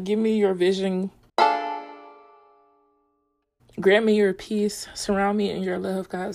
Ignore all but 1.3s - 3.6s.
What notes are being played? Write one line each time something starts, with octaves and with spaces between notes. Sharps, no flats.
D4 G#4 A4 F5 B5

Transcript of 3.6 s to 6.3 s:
Grant me your peace. Surround me in your love, God.